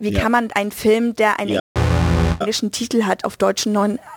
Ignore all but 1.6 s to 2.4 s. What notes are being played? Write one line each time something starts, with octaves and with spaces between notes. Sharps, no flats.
A#1 E2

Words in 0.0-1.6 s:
Wie Ja. kann man einen Film, der einen Ja.